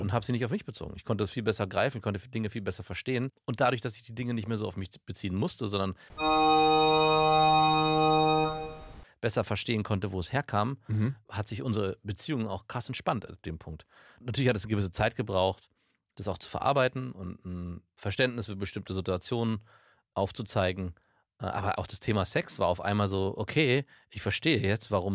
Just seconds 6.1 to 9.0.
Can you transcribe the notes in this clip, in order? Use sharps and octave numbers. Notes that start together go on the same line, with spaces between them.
D#3 D#6